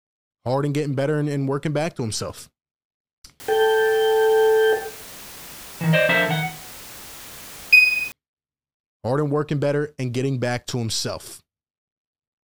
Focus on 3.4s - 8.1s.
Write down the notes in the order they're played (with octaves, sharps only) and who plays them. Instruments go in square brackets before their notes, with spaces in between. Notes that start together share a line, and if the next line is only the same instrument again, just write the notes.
[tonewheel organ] A4 G5
[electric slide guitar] D#3 E3
C5 D5 D#5
F3 D4 A4 A#4 C5 E5
D#3 F#5
[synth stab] D#7